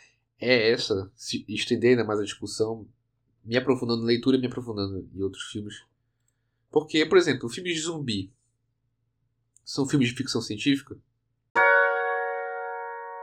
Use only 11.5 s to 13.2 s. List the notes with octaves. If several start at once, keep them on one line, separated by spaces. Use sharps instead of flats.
A#4 C#5 F#5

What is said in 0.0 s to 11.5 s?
é essa, estender ainda mais a discussão, me aprofundando na leitura me aprofundando em outros filmes. Porque, por exemplo, filmes de zumbi são filmes de ficção científica?